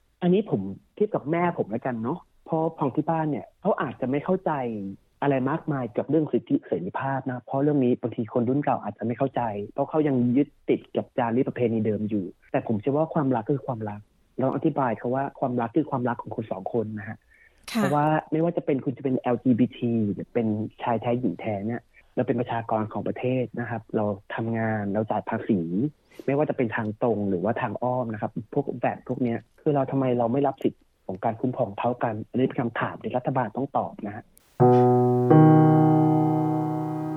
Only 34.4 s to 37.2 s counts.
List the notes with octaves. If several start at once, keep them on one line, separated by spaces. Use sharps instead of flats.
B2
D#3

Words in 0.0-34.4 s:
อันนี้ผมเทียบกับแม่ผมแล้วกันเนาะเพราะพองที่บ้านเนี่ยเขาอาจจะไม่เข้าใจอะไรมากมายกับเรื่องสิทธิเสรีภาพนะ เพราะเรื่องนี้บางทีคนรุ่นเก่าอาจจะไม่เข้าใจเพราะเขายังยึดติดกับจารีตประเพณีเดิมอยู่ แต่ผมเชื่อว่าความรักคือความรักเราอธิบายเขาว่าความรักคือความรักของคนสองคนนะฮะ เพราะว่าไม่ว่าจะเป็นคุณจะเป็น LGBT หรือเป็นชายแท้หญิงแท้เนี่ยเราเป็นประชากรของประเทศนะครับ เราทำงานเราจ่ายภาษีไม่ว่าจะเป็นทางตรงหรือว่าทางอ้อมนะครับ พวกแบบพวกเนี้ยคือเราทำไมเราไม่รับสิทธิ์ของการคุ้มครองเท่ากันอันนี้เป็นคำถามที่รัฐบาลต้องตอบนะฮะ